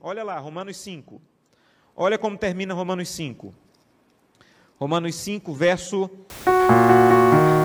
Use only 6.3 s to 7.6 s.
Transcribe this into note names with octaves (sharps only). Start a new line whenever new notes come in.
F#4
A#2
F#4
F#4
D#3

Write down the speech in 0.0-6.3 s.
Olha lá, Romanos 5. Olha como termina Romanos 5. Romanos 5, verso